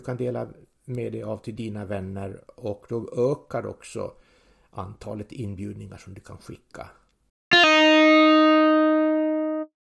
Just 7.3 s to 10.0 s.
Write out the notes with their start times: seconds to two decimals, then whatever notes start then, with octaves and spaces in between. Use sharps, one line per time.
7.53 F4
7.63 D#4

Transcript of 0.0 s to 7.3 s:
kan dela med dig av till dina vänner och då ökar också antalet inbjudningar som du kan skicka.